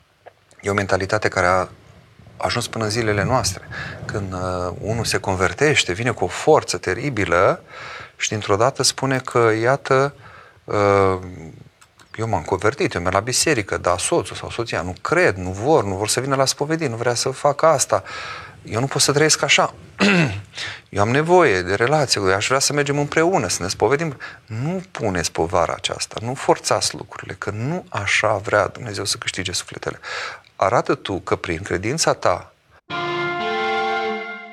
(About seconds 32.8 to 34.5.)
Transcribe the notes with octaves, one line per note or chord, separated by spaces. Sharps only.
D3 F3 F4 F5
A3 G5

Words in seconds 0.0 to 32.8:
e o mentalitate care a ajuns până în zilele noastre. Când uh, unul se convertește, vine cu o forță teribilă și dintr-o dată spune că, iată, uh, eu m-am convertit, eu merg la biserică, dar soțul sau soția nu cred, nu vor, nu vor să vină la spovedie, nu vrea să facă asta. Eu nu pot să trăiesc așa. Eu am nevoie de relație, eu aș vrea să mergem împreună, să ne spovedim. Nu puneți povara aceasta, nu forțați lucrurile, că nu așa vrea Dumnezeu să câștige sufletele. Arată tu că prin credința ta